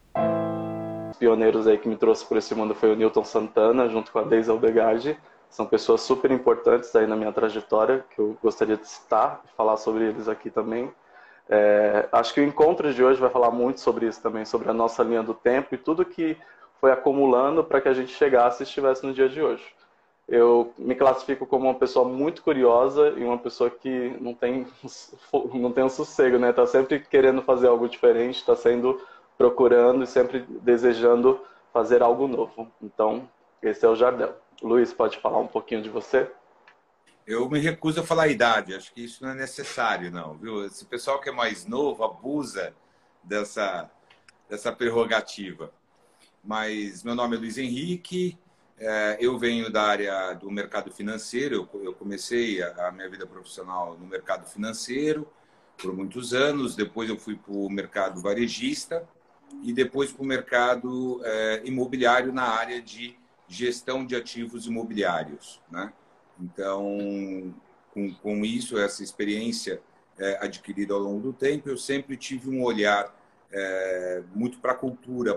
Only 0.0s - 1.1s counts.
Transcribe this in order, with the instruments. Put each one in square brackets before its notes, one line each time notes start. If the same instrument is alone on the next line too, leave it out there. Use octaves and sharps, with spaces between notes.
[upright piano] A2 E3 C5 E5